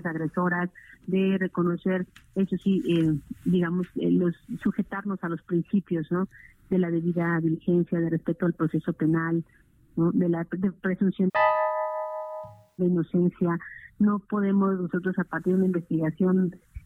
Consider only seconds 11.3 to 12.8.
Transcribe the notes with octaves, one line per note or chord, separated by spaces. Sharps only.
D#5 G#5 A5 B5